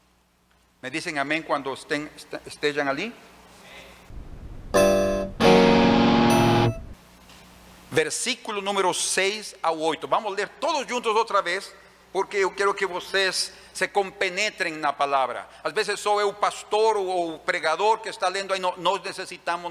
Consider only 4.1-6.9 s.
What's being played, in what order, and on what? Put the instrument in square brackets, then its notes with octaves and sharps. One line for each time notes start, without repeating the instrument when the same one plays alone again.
[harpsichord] G2 F4 E5
[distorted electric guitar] A#2 C#4 [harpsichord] D#3 F#3
[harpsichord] E5